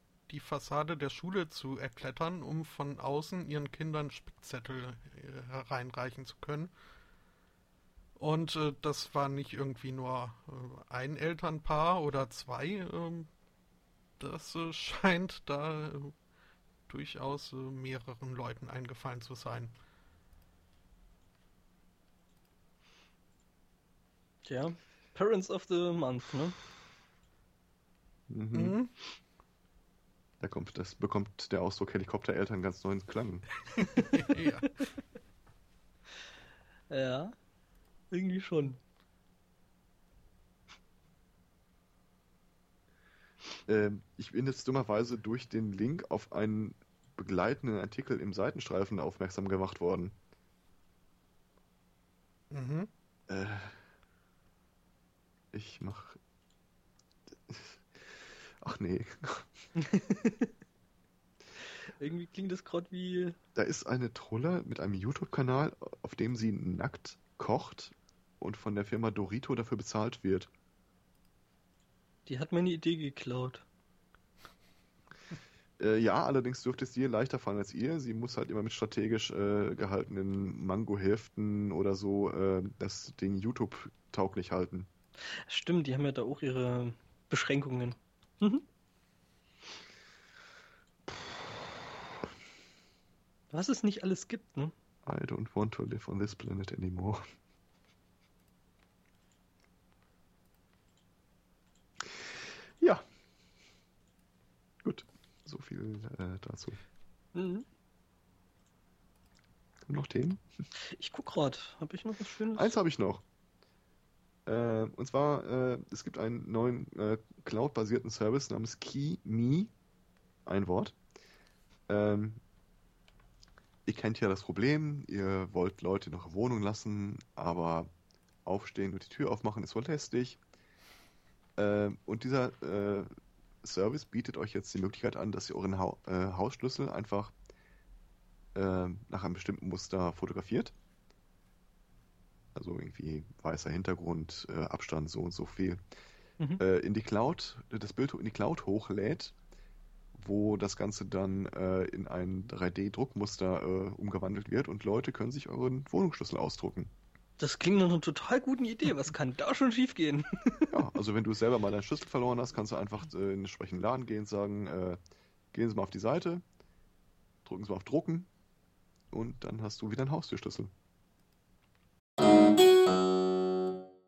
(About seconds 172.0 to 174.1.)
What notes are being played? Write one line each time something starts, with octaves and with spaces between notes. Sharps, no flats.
D2 G#2
F#4 G#5
F#2